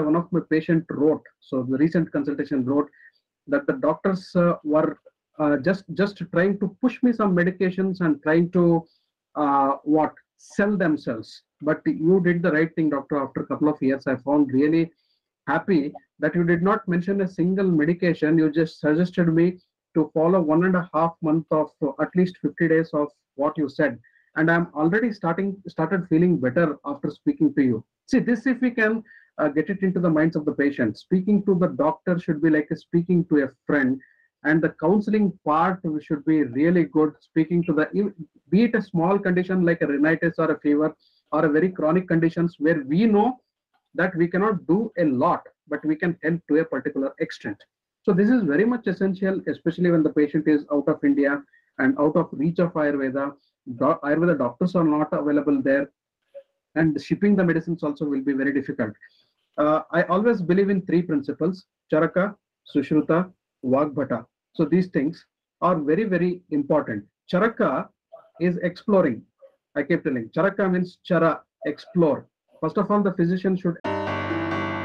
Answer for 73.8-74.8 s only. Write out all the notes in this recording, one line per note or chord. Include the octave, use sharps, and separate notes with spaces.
G2 D#4
G1
E3
G1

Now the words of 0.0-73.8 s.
one of my patient wrote. So the recent consultation wrote that the doctors uh, were uh, just just trying to push me some medications and trying to uh, what sell themselves. But you did the right thing, doctor. After a couple of years, I found really happy that you did not mention a single medication. You just suggested me to follow one and a half month of uh, at least 50 days of what you said and i'm already starting started feeling better after speaking to you see this if we can uh, get it into the minds of the patient speaking to the doctor should be like speaking to a friend and the counseling part should be really good. Speaking to the be it a small condition like a rhinitis or a fever or a very chronic conditions where we know that we cannot do a lot but we can help to a particular extent. So this is very much essential especially when the patient is out of india and out of reach of ayurveda. Do- ayurveda doctors are not available there. And shipping the medicines also will be very difficult. Uh, i always believe in three principles. Charaka sushruta vagbhata so these things are very very important. Charaka is exploring. I keep telling. Charaka means chara explore. First of all the physician should